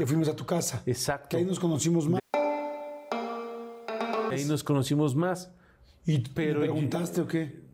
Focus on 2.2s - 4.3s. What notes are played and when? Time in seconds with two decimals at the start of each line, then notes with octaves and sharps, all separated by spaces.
2.34 D4
3.12 A#3
3.88 A3
4.01 A#3
4.13 A3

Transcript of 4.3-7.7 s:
De ahí nos conocimos más. ¿Y Pero ¿me preguntaste o qué?